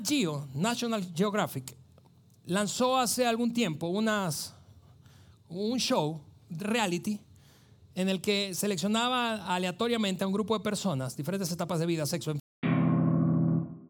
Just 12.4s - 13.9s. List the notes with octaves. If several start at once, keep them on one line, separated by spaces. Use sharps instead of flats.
E2 G#2 C3